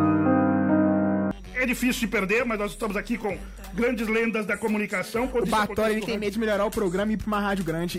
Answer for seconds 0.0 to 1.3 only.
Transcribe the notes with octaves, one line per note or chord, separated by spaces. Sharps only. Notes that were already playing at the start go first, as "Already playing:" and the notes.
Already playing: G2 D#3 D#6
C4
D#4